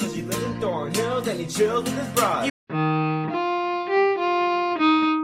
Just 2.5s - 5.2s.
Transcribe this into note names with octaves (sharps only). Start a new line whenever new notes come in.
D#3
F4
G4
F4
D#4